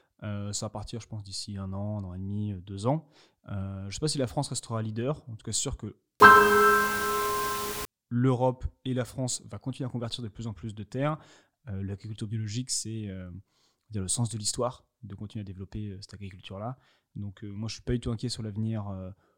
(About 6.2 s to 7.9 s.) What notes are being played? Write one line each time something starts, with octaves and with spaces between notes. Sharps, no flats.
G#3 C6 E6 G6